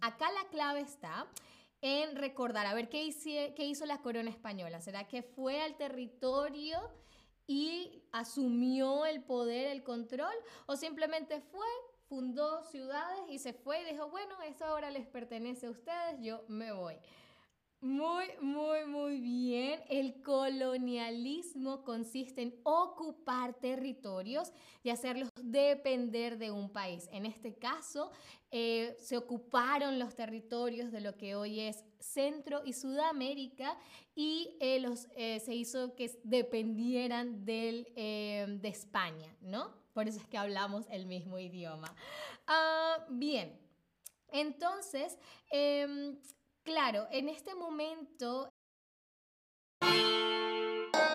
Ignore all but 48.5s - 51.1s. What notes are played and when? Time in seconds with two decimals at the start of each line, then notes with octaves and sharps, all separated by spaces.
49.82 A3 F4
50.94 D#4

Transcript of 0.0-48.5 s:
Acá la clave está en recordar, a ver, ¿qué, hizo, la corona española? ¿Será que fue al territorio? y asumió el poder, el control, o simplemente fue, fundó ciudades y se fue y dijo, bueno, eso ahora les pertenece a ustedes, yo me voy. Muy, muy, muy bien. El colonialismo consiste en ocupar territorios y hacerlos depender de un país. En este caso, eh, se ocuparon los territorios de lo que hoy es Centro y Sudamérica y eh, los, eh, se hizo que dependieran del, de España, ¿no? Por eso es que hablamos el mismo idioma. Ah, bien, entonces, em, claro, en este momento...